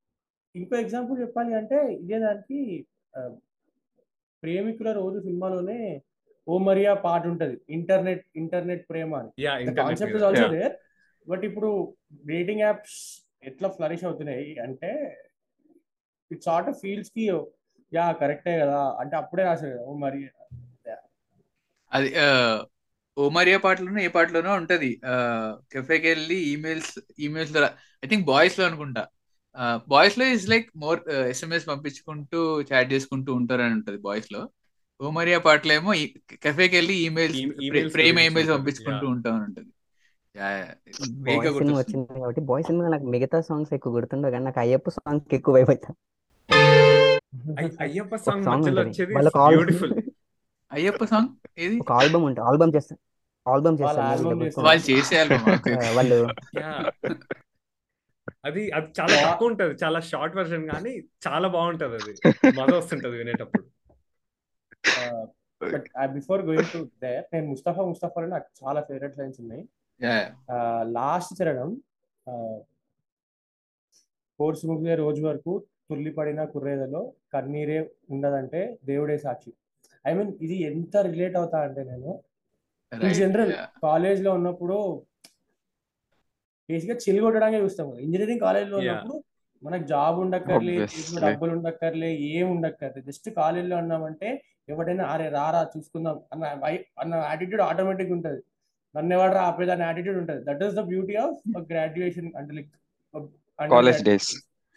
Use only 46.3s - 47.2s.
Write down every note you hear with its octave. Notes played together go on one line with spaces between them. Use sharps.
D3 A4 A#4 C5 D#6 A6